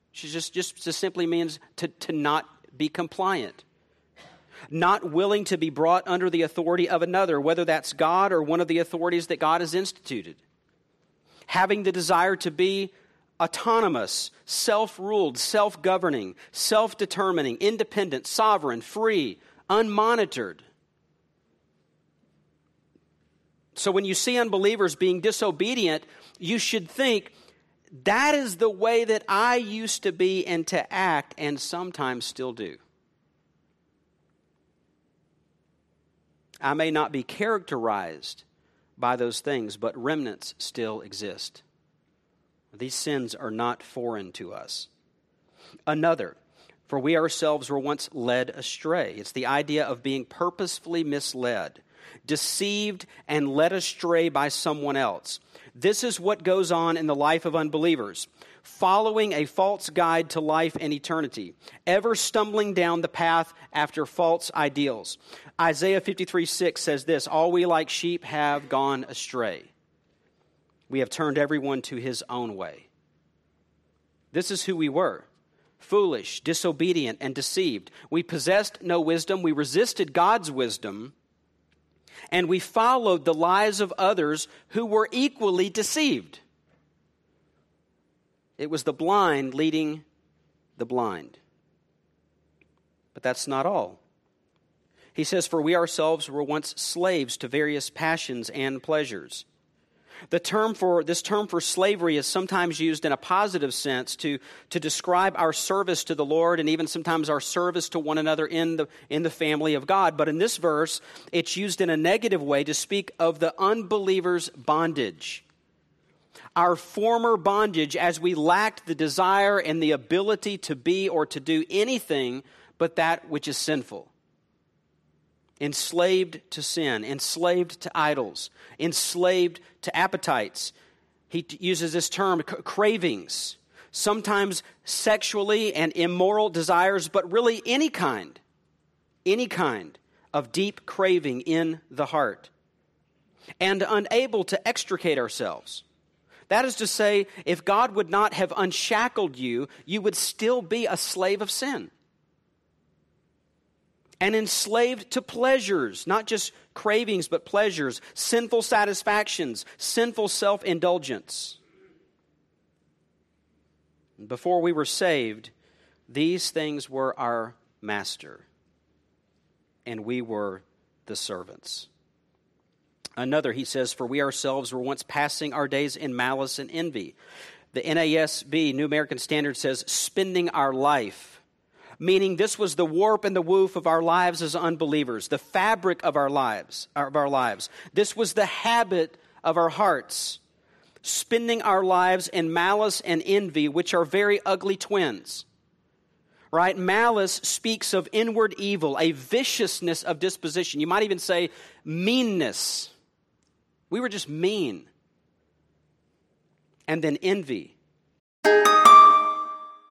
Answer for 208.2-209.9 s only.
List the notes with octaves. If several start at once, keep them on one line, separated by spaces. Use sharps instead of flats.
D#4 G#4
D#6
D6